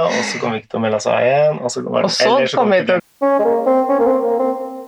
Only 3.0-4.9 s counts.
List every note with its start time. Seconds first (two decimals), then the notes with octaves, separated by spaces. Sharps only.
3.22 C#4
3.39 G#3
3.44 A#3
3.66 C4
3.89 C#4
3.99 A#3
4.06 C4
4.23 A#3
4.39 C4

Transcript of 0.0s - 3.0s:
og så kommer vi ikke til å melde oss av igjen. Og så, kommer- Og så kommer vi til å